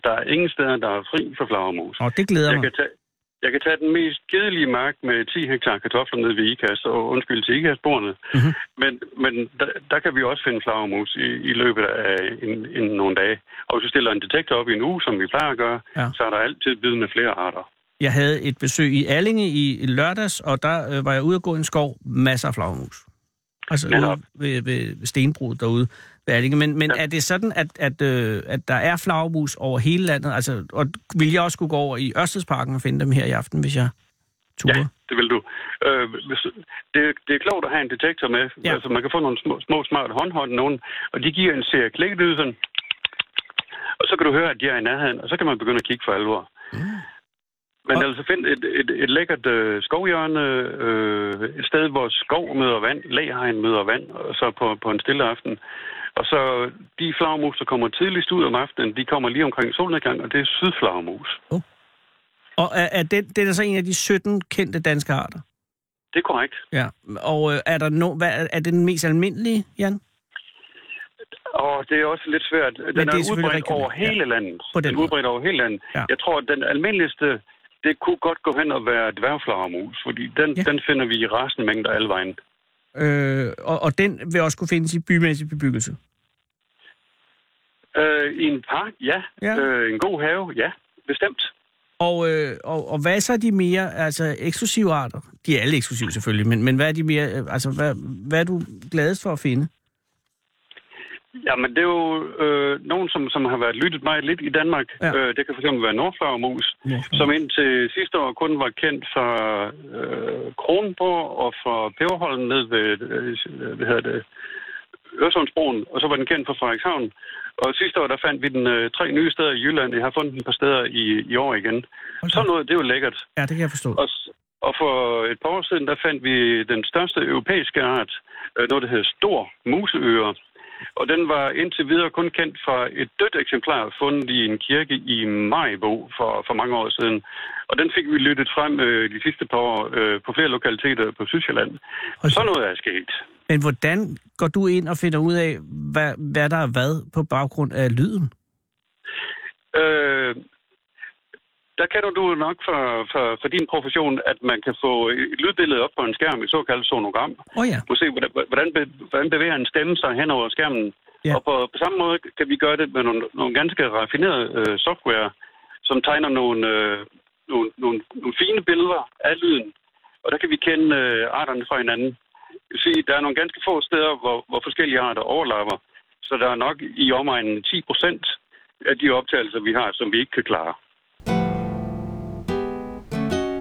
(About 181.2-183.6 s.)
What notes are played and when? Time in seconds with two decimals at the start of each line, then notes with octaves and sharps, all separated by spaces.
181.26 D2 A2 F3 G3 B4 F#5
182.48 G#3 B3 G4
183.11 D3 A3 C#4
183.30 C#4 F#4 D#5